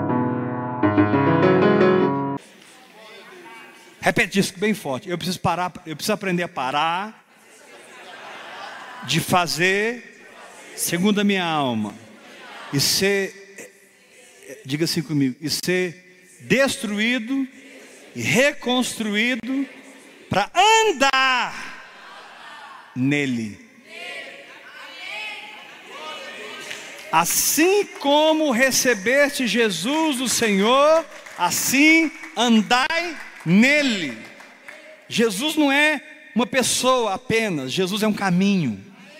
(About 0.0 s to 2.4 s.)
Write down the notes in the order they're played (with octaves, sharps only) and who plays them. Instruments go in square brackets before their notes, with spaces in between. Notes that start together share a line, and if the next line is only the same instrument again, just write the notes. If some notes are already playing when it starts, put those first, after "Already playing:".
Already playing: [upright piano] G#2 C#3 E3
B2
G#2
G#2
C#3
E3
F#3
G#3
F#3
C#3